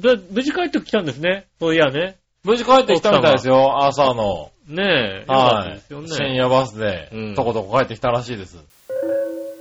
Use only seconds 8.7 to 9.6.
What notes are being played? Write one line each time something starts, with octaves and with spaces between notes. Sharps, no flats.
C5
C#5
E4
C#5